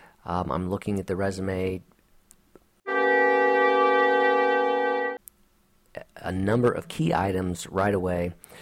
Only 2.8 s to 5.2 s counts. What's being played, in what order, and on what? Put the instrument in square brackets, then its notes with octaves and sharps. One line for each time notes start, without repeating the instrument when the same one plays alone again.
[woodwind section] A#3 B3 C#4 G4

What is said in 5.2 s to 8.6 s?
a number of key items right away,